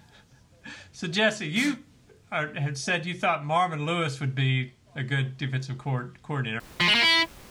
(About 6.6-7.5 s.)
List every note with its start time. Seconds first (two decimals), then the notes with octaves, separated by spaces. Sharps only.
6.80 F3
6.88 G#3
6.95 A#3
7.02 E4